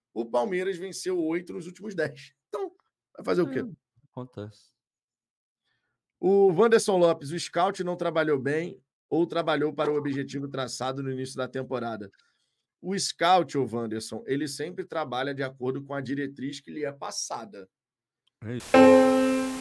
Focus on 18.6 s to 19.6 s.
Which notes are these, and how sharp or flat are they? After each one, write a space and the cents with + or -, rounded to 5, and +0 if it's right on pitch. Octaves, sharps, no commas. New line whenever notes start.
C4 +0 A4 -45